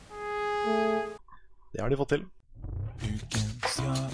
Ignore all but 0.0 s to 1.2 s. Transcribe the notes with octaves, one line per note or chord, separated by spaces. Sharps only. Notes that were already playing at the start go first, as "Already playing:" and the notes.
G#4
A3